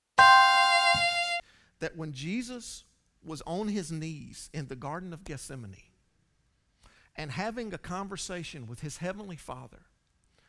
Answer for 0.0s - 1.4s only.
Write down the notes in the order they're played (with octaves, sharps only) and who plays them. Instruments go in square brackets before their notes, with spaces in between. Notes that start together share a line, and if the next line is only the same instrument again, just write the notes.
[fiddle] F5 [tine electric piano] G5 C6 G6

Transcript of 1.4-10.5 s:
that when Jesus was on his knees in the Garden of Gethsemane and having a conversation with his heavenly Father